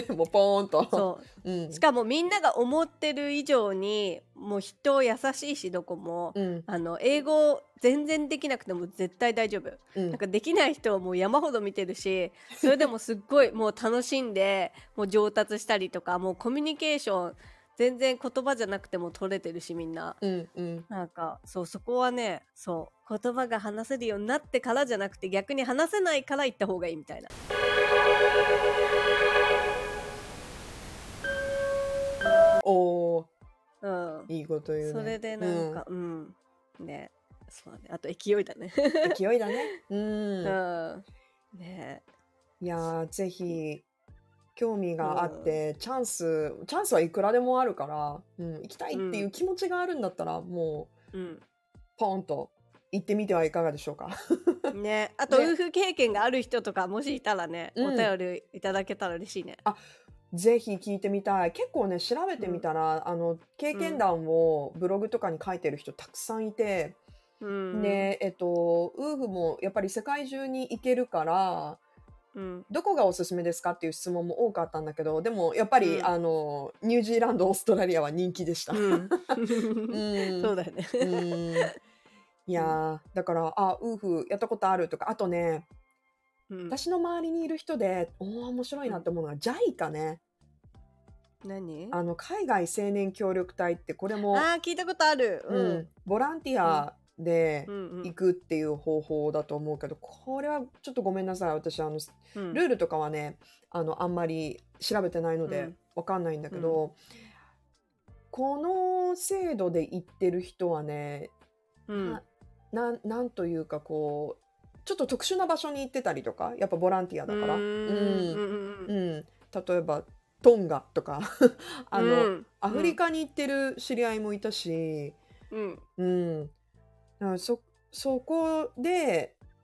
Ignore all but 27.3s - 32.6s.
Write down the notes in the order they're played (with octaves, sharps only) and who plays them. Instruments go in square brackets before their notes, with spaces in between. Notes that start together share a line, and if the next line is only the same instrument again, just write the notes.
[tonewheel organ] G#4 B4 C#5 D5 F#5 G#5
[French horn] C#5 [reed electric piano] G6
[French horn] G3 [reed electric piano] E5 G6